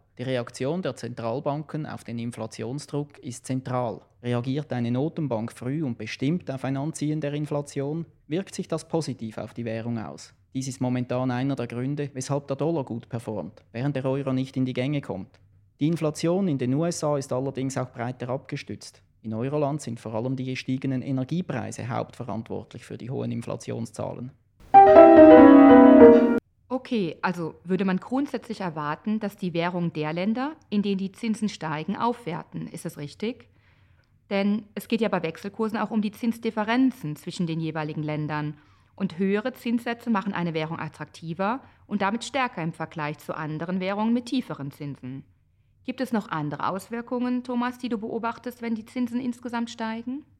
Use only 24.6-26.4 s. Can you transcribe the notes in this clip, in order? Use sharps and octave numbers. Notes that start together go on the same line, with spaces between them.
G4 G5
D#5
E4 E5
D#4 D#5
B4
C#4 C#5
B3 B4
A#3 A#4